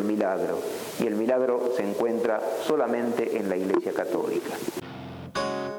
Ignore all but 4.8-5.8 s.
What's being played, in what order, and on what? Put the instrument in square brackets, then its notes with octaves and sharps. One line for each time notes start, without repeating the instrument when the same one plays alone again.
[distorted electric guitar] C2 F2
[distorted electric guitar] C#3 F#3 [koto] G#3 [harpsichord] F#4 C#5